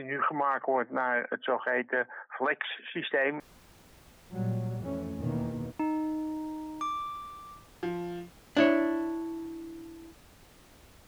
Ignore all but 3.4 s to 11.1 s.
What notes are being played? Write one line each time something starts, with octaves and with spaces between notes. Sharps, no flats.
A#2 F#3 G3
F2 E3 A3 C#4
E2 B2 D#3 E3 A#3
D#4
D6
F3
D4 E4 C#5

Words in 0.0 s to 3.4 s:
nu gemaakt wordt naar het zogeheten flex-systeem.